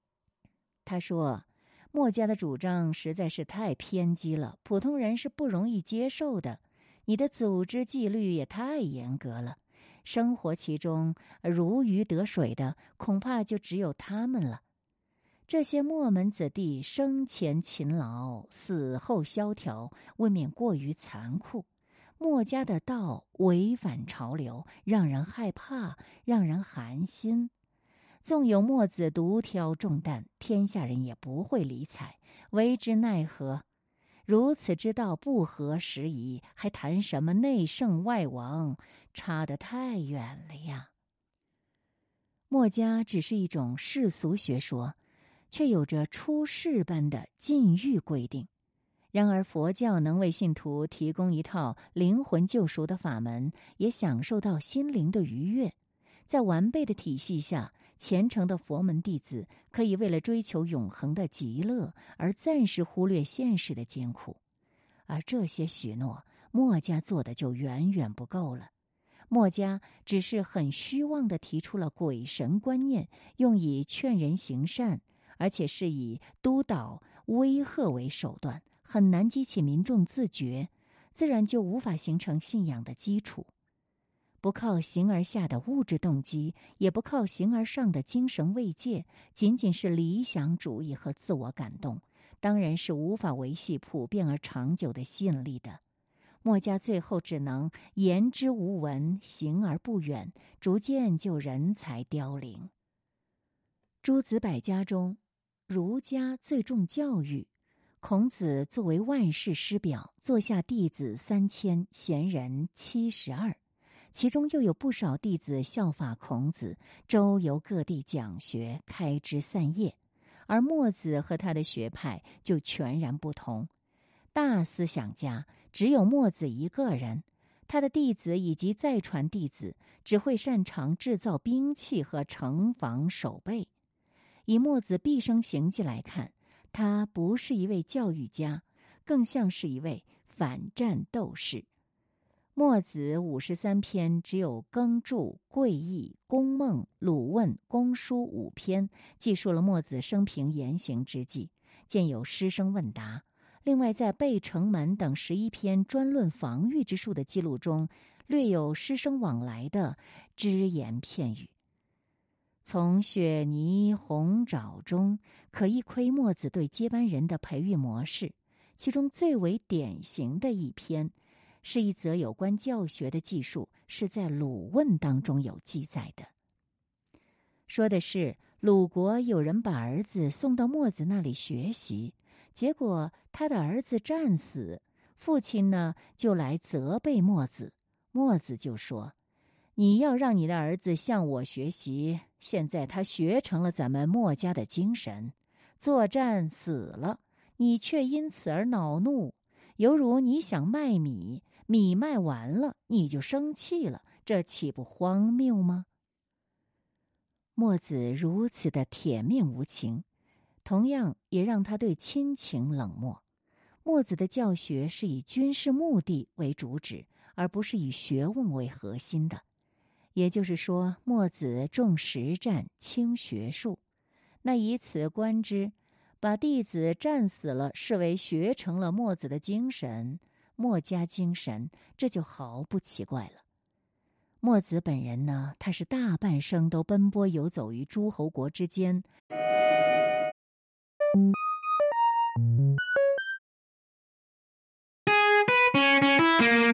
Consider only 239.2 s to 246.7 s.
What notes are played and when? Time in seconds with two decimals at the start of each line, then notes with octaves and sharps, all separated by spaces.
239.35 D#5 F#5
241.00 D5
241.14 G3
241.34 D#6
241.63 D#6
241.80 D5
241.92 A#5
242.36 A#2
242.58 C#3
242.78 F#6
242.96 C#5
243.18 G6
245.07 G#4
245.48 B4
245.75 C#4
246.02 C#4
246.19 E4
246.40 A#3